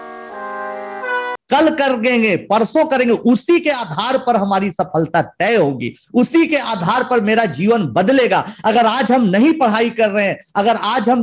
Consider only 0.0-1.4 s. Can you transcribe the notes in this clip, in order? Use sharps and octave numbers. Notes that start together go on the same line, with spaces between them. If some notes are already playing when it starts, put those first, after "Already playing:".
Already playing: A#3 D#4 F#4
G#3 C4 D#4 G4 C5
B3 D#4 F#4 B4